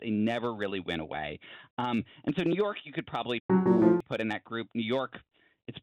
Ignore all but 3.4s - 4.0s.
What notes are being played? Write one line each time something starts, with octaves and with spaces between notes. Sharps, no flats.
F#3
A#2 F#3
A2 F3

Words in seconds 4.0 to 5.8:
put in that group. New York it's